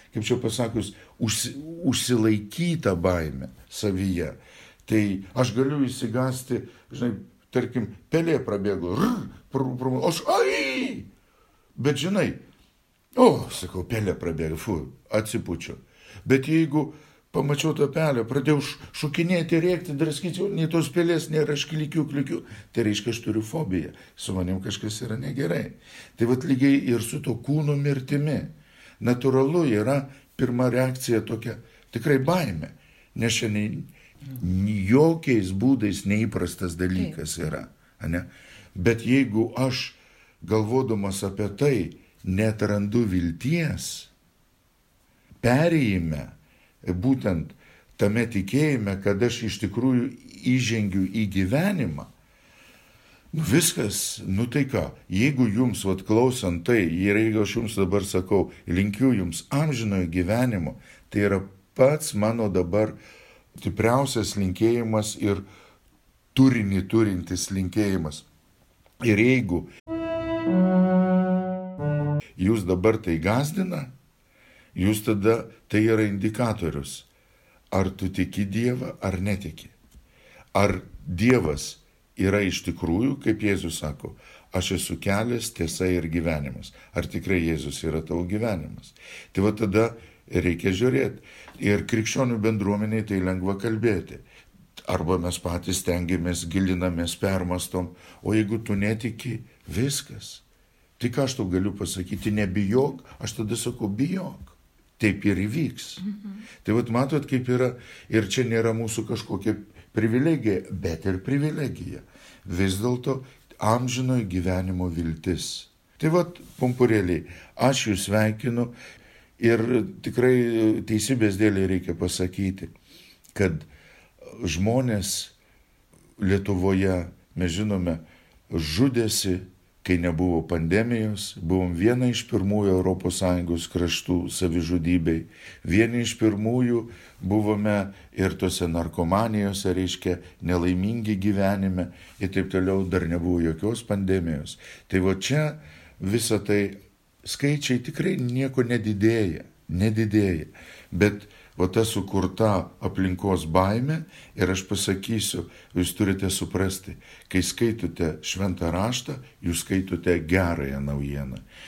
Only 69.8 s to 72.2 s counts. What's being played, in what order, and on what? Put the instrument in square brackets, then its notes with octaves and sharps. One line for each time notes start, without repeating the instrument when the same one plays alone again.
[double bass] E4
F#3
D3